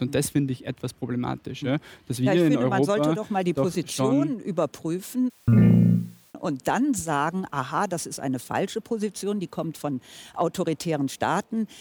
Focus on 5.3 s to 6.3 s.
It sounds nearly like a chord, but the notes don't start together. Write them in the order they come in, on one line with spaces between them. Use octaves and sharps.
A#2 G#3 F3 A#3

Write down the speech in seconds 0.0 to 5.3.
Und und das finde ich etwas problematisch. Ja? Dass wir ja, ich in finde, Europa man sollte doch mal die doch Position überprüfen